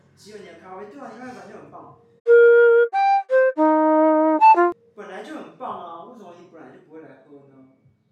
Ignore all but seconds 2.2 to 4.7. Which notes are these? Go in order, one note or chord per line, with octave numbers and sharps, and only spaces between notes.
A#4
G5
C5
D#4
A5
F4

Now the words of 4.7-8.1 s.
本来就很棒啊，为什么你本来就不会来喝呢？